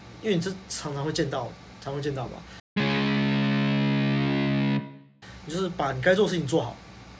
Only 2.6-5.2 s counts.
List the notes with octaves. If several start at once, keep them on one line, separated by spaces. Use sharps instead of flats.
C#3 G#3